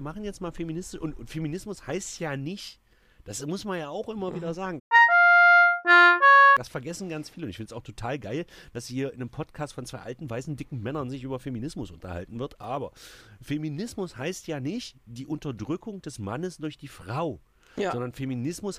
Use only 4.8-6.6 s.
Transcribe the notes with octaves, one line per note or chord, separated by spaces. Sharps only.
A#5
F5
F4
C#5